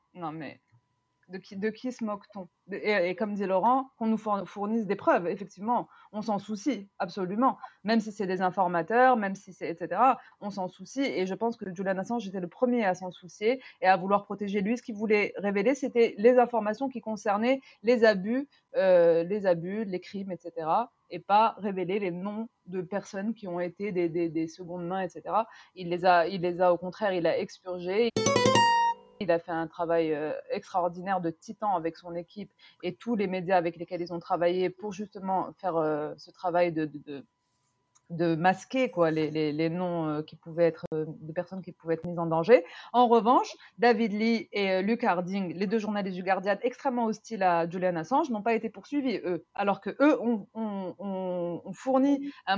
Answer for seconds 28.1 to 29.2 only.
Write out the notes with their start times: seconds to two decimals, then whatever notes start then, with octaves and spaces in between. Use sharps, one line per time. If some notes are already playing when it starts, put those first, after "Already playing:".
28.16 A4
28.26 C#5
28.36 B4
28.45 C5
28.55 A#5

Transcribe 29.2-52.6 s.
Il a fait un travail euh, extraordinaire de titan avec son équipe et tous les médias avec lesquels ils ont travaillé pour justement faire euh, ce travail de, de de masquer quoi les, les, les noms euh, qui pouvaient être euh, de personnes qui pouvaient être mises en danger. En revanche, David Lee et euh, Luke Harding, les deux journalistes du Guardian extrêmement hostiles à Julian Assange, n'ont pas été poursuivis eux, alors que eux ont, ont, fourni un